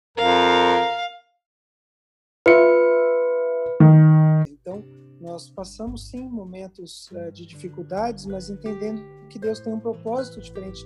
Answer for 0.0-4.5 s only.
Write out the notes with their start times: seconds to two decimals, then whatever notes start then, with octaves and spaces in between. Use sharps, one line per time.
0.18 F2 A#4 F5
2.46 F4 B4 E5 C#7
3.80 D#3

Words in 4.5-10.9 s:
Então, nós passamos sim momentos uh, de dificuldades, mas entendendo que Deus tem um propósito diferente